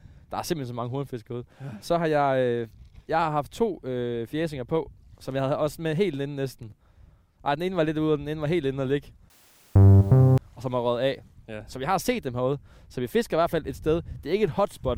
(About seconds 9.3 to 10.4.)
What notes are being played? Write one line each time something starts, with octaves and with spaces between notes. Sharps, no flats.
G2
C3